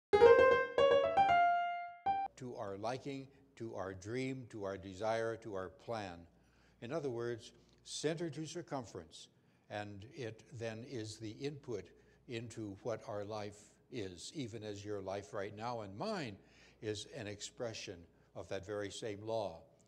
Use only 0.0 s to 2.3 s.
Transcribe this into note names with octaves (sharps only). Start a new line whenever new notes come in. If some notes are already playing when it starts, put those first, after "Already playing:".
G#4
A#4
C5
C5
C5
C#5
C#5
E5
G5
F5
G5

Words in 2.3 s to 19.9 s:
to our liking, to our dream, to our desire, to our plan. In other words, center to circumference, and it then is the input into what our life is, even as your life right now and mine is an expression of that very same law